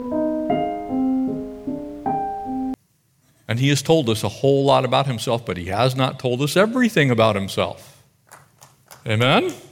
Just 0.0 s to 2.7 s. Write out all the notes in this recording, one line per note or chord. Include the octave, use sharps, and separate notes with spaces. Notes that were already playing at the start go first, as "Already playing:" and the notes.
Already playing: B3
D#4
G#3 F5
C4
G#3
D4
G#3 G5
C4